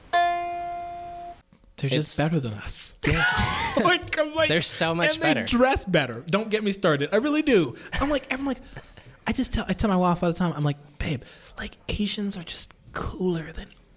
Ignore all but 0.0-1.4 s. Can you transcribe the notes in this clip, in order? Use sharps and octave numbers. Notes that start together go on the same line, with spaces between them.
F4